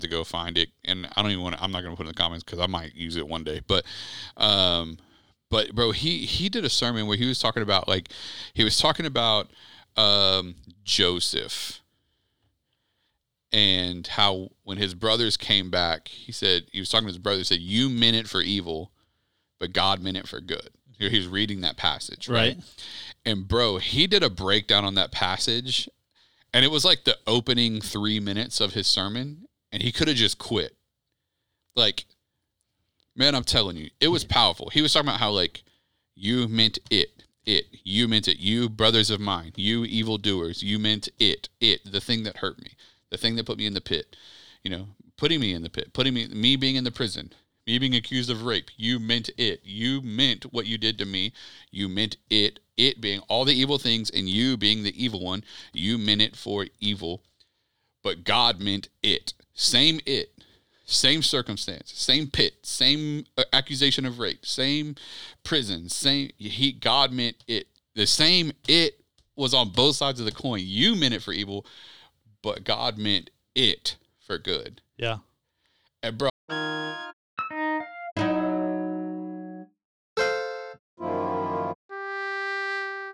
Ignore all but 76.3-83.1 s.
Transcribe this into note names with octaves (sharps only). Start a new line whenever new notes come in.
D#3 D#4 F4 F6 G#6
E6
D#4
F5
F#3 D#4 E4
A4 C5 F5
F#2 D#3 F3 A#3 E4 F4
G4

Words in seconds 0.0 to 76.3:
to go find it, and I don't even want. to I'm not going to put it in the comments because I might use it one day. But, um, but bro, he he did a sermon where he was talking about like he was talking about um Joseph and how when his brothers came back, he said he was talking to his brother. He said, "You meant it for evil, but God meant it for good." He's reading that passage, right? Right. And bro, he did a breakdown on that passage, and it was like the opening three minutes of his sermon, and he could have just quit. Like, man, I'm telling you, it was powerful. He was talking about how like you meant it. it. You meant it. You brothers of mine. You evildoers. You meant it. It. The thing that hurt me. The thing that put me in the pit. You know, putting me in the pit. Putting me. Me being in the prison. Me being accused of rape. You meant it. You meant what you did to me. You meant it. It being all the evil things, and you being the evil one. You meant it for evil. But God meant it. Same it same circumstance, same pit, same uh, accusation of rape, same prison, same he God meant it. The same it was on both sides of the coin. You meant it for evil, but God meant it for good. Yeah. And bro,